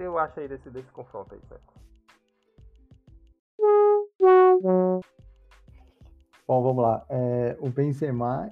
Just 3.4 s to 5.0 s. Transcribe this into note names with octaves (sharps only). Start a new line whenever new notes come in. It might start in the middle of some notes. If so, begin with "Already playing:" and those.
G#4
F#4
F#3